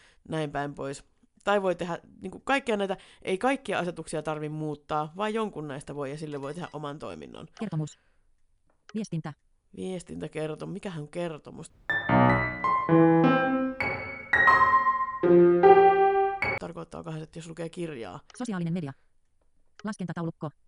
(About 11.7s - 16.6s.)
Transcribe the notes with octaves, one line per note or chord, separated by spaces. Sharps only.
A6
B1
B6
C6
E3
C4
C#7
A#6
C6
F3
G4
C#7